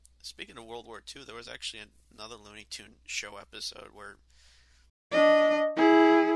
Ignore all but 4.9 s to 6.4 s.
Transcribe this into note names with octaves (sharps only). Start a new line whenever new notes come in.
D4 D#5
E4 G#4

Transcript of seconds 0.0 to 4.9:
speaking of World War II, there was actually another Looney Tune show episode where